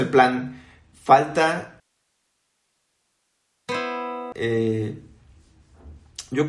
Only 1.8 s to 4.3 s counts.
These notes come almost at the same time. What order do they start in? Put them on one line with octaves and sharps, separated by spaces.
B3 C5 E4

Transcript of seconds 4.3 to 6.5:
eh, yo